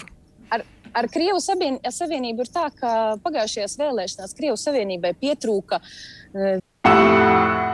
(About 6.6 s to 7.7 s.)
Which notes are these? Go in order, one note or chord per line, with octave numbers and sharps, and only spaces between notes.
F2 A2 G4 F#5 E6 E7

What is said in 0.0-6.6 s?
Ar, ar, Krievu savienību ir tā, ka pagājušajās vēlēšanās Krievu savienībai pietrūka uh,